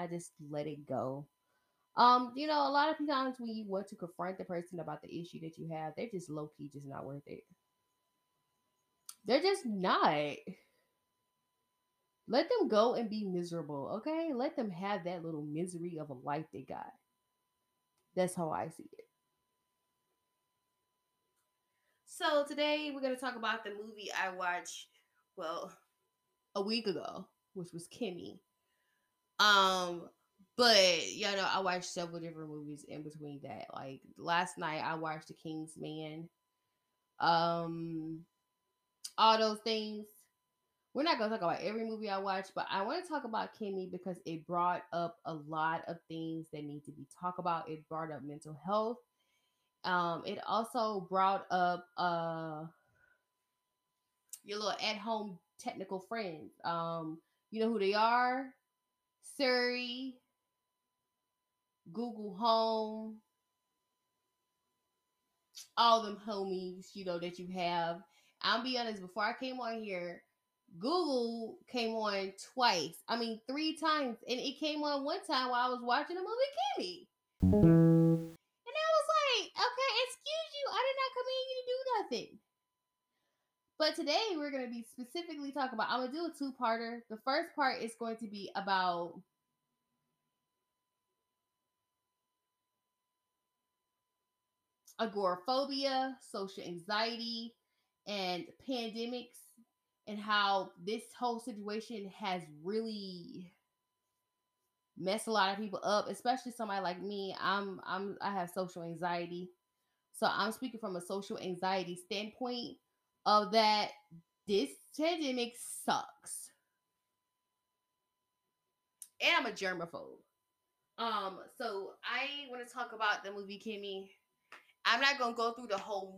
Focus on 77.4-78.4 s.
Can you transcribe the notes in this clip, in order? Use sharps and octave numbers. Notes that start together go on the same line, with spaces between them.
F#2
G#3
E3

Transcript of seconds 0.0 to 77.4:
I just let it go. Um, you know, a lot of times when you want to confront the person about the issue that you have, they're just low key just not worth it. They're just not. Let them go and be miserable, okay? Let them have that little misery of a life they got. That's how I see it. So today we're gonna talk about the movie I watched, well, a week ago, which was Kimi. Um, but you know, I watched several different movies in between that. Like last night, I watched The King's Man. Um, all those things. We're not gonna talk about every movie I watched, but I want to talk about Kimi because it brought up a lot of things that need to be talked about. It brought up mental health um, it also brought up uh your little at-home technical friends. Um, you know who they are? Siri, Google Home, all them homies, you know, that you have. I'll be honest, before I came on here, Google came on twice. I mean, three times. And it came on one time while I was watching the movie Kimi.